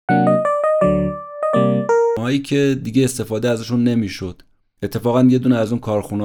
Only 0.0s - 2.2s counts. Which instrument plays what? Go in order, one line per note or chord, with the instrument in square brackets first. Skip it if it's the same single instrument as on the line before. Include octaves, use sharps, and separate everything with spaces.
[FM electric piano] C3 F#3 A#3 D4 F#5
D#5
D5
D#5
D2 D3 F#3 D5
D#5
C3 G3 A#3 D5
A#4